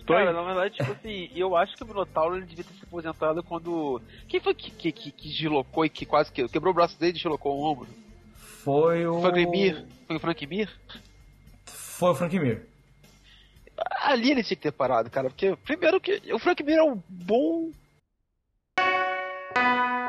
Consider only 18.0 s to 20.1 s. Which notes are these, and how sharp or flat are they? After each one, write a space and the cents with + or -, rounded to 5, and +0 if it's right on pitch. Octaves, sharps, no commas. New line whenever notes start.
F#4 +0 C#5 +25 F#5 +0
B3 +0 B4 +15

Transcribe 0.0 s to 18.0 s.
Os dois? Cara, na verdade, tipo assim, eu acho que o Minotauro ele devia ter se aposentado quando. Quem foi que, que, que, que deslocou e que quase que quebrou o braço dele e deslocou o ombro? Foi o. Foi o Mir? Foi o Frank Mir? Foi o Frank Mir. Ali ele tinha que ter parado, cara, porque primeiro que o Frank Mir é um bom.